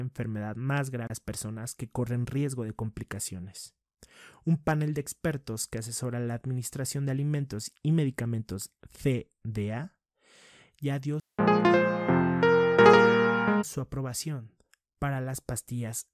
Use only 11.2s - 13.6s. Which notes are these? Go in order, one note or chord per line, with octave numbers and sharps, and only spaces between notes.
A#2 F3 G#3
G#4
F4
C5
F2 C3 F3
A#4
A#2 G3 A#3 A#4
G#4
A#4
G#3